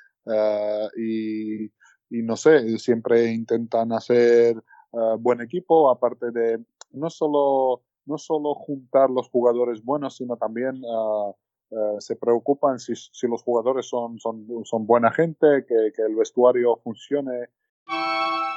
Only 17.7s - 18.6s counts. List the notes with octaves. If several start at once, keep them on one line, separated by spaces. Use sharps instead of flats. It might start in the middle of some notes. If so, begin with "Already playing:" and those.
E4 G5 C#6 E6